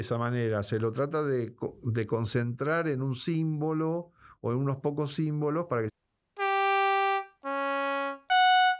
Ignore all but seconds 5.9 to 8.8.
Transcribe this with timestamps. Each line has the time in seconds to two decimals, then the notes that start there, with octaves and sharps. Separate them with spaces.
6.39 G4
7.46 C#4
8.30 F#5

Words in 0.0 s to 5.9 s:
esa manera, se lo trata de, concentrar en un símbolo o en unos pocos símbolos para que